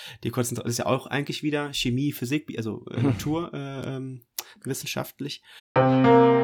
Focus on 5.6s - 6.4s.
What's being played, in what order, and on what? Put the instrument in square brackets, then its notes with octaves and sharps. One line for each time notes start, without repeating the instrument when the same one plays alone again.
[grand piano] C3 [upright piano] C4
[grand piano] A#3